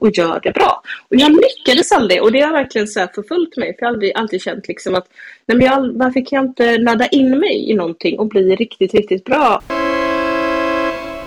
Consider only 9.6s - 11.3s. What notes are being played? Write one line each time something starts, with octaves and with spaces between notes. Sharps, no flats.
C#4 E4 C5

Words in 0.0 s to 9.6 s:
och gör det bra. Och jag lyckades aldrig och det har verkligen så här förföljt mig, för jag har aldrig, alltid känt liksom att, nej men jag, varför kan jag inte ladda in mig i någonting och bli riktigt, riktigt bra?